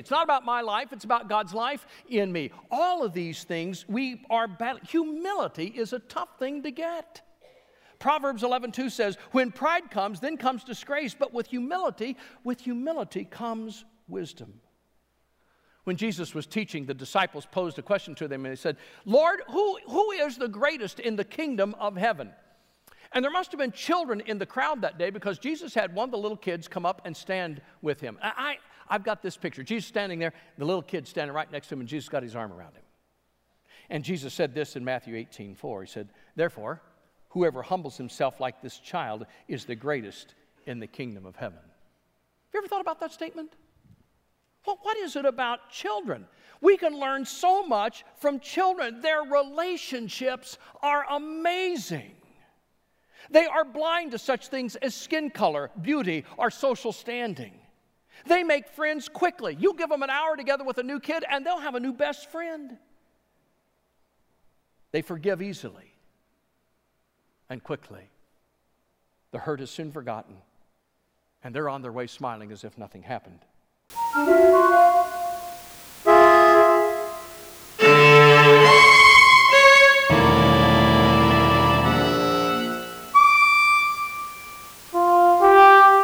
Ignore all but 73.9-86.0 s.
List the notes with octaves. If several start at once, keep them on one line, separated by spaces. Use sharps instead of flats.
A#5
D4 A5 F6
F4 F#4 E5
C6 C#6 F#6
F5
F4 G#4 E5
D3 A4
C6 C#6
C#5
E1 A2 D#3 A#3 E4 D5
A#1 E5 F#5
D6
F4
G4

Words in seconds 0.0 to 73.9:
It's not about my life, it's about God's life in me. All of these things we are battling. Humility is a tough thing to get. Proverbs 11:2 says, "When pride comes, then comes disgrace, but with humility, with humility comes wisdom." When Jesus was teaching, the disciples posed a question to them and they said, Lord, who, who is the greatest in the kingdom of heaven? And there must have been children in the crowd that day because Jesus had one of the little kids come up and stand with him. I, I, have got this picture. Jesus standing there, the little kid standing right next to him, and Jesus got his arm around him. And Jesus said this in Matthew 18 4. He said, Therefore, whoever humbles himself like this child is the greatest in the kingdom of heaven. Have you ever thought about that statement? What is it about children? We can learn so much from children. Their relationships are amazing. They are blind to such things as skin color, beauty, or social standing. They make friends quickly. You give them an hour together with a new kid, and they'll have a new best friend. They forgive easily and quickly. The hurt is soon forgotten, and they're on their way smiling as if nothing happened.